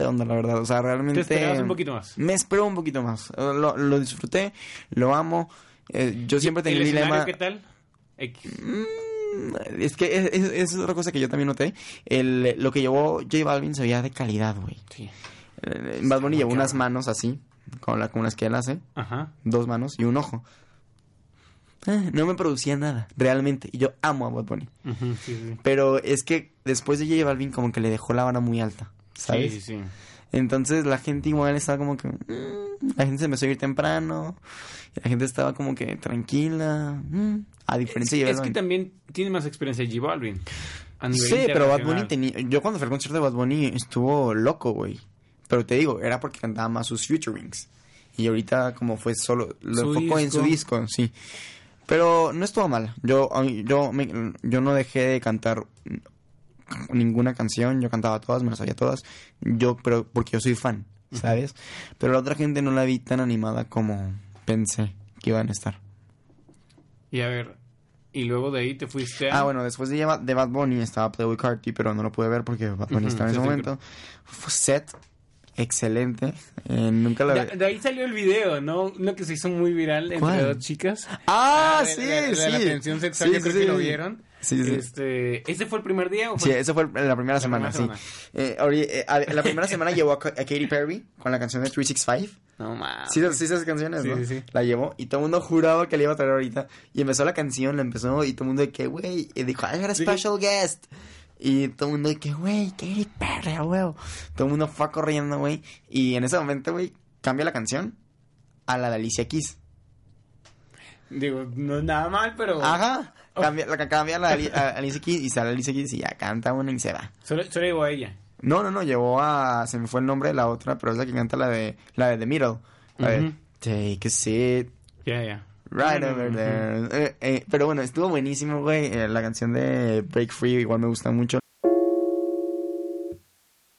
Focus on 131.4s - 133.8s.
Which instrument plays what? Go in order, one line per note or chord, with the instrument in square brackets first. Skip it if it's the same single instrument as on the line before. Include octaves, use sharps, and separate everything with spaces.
[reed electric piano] E4 F4 G#4 C#5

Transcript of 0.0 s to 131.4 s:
onda, la verdad. O sea, realmente. Te esperabas un poquito más. Me esperó un poquito más. Lo, lo disfruté, lo amo. Eh, yo siempre tenía ¿El dilema. qué tal? X. Mm, Es que es, es- es otra cosa que yo también noté. El, lo que llevó J Balvin se veía de calidad, güey. Sí. Eh, Bad Bunny llevó unas manos así, con, la, con las que él hace. Ajá. Dos manos y un ojo. Eh, no me producía nada, realmente. Y yo amo a Bad Bunny. Ujú, sí, sí. Pero es que después de J Balvin como que le dejó la vara muy alta, ¿sabes? Sí, sí, sí. Entonces la gente igual estaba como que... mm, la gente se empezó a ir temprano. y la gente estaba como que tranquila. mm, a diferencia de Es que también tiene más experiencia J Balvin. a nivel Sí, pero Bad Bunny tenía... Yo cuando fui al concierto de Bad Bunny estuvo loco, güey. Pero te digo, era porque cantaba más sus featurings. Y ahorita como fue solo... Lo Su enfocó en su disco. disco, sí. Pero no estuvo mal. Yo, yo, me- yo no dejé de cantar ninguna canción. Yo cantaba todas, me las sabía todas. Yo, pero porque yo soy fan, ¿sabes? Pero la otra gente no la vi tan animada como pensé que iban a estar. Y a ver, y luego de ahí te fuiste a... Ah, bueno, después de, de Bad Bunny estaba Playboy Carti, pero no lo pude ver porque Bad Bunny Ujú, estaba en ese momento. Fue set, excelente. Eh, nunca la De, de ahí salió el video, ¿no? Uno que se hizo muy viral entre ¿Cuál? dos chicas. Ah, de- sí, de- de sí. la tensión sexual, Sí, yo creo sí, que lo vieron. Sí, sí. Este, ¿Ese fue el primer día o Sí, fue? eso fue la primera semana, primera sí. Eh, eh, a- la primera semana llevó a, a Katy Perry con la canción de 365. No mames. Sí, sí, esas canciones, Sí, ¿no? sí, sí. La llevó y todo el mundo juraba que le iba a traer ahorita. Y empezó la canción, la empezó y todo el mundo de que, güey, y dijo, I got a special guest. Y todo el mundo de que, güey, Katy Perry, huevo. Todo el mundo fue corriendo, güey. Y en ese momento, güey, cambia la canción a la de Alicia Keys. Digo, no es nada mal, pero... Ajá. Cambia, la, cambia la Ali- a Alicia Keys y sale Alicia Keys y ya canta una y se va. Solo, solo llegó a ella. No, no, no, llevó a. Se me fue el nombre de la otra, pero es la que canta la de. La de The Middle. La de Ujú. Take a seat. Ya, ya. Right over there. Eh, eh, pero bueno, estuvo buenísimo, güey. Eh, la canción de Break Free igual me gusta mucho,